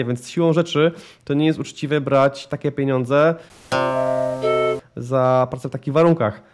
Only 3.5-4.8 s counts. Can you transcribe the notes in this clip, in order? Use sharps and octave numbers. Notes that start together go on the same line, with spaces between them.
C3 F4 D5
D#5 E5
F#4 A4 D#5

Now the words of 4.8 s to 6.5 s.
za pracę w takich warunkach.